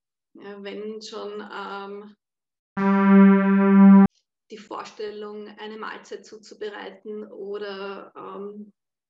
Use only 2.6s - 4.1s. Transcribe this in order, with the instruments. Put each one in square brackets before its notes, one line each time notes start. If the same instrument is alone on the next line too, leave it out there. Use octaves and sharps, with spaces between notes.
[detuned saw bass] G3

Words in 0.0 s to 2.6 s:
Ja, wenn schon ähm,